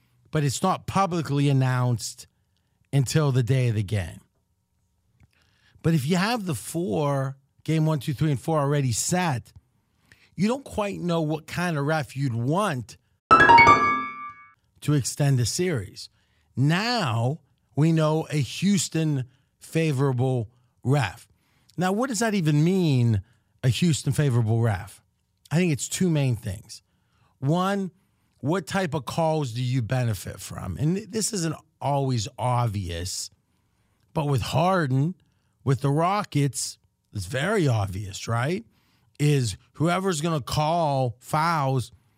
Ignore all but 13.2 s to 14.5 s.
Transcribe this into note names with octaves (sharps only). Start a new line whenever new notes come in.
E6
G#6
A#5
C#7
D6